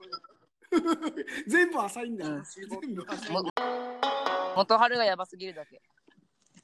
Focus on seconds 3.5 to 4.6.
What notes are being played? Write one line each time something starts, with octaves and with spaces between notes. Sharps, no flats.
B3
C#4
F#3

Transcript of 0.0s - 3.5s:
全部浅いんだ。うん全部浅いんもだ。